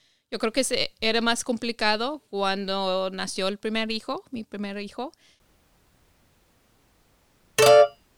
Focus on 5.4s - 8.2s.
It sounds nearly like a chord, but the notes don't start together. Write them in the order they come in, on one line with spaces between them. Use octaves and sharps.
A4 D5 F5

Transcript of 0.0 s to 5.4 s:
Yo creo que se, era más complicado cuando nació el primer hijo, mi primer hijo,